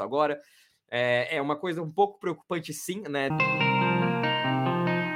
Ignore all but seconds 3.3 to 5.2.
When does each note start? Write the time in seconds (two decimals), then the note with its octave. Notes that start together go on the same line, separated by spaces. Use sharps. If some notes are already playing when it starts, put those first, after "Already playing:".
Already playing: D#3
3.39 C2 C5
3.60 C2 A#4
3.81 F3
4.02 A#3
4.23 D#4
4.44 C3
4.66 F3
4.87 D#4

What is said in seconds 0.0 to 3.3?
agora. É, é, uma coisa um pouco preocupante, sim, né?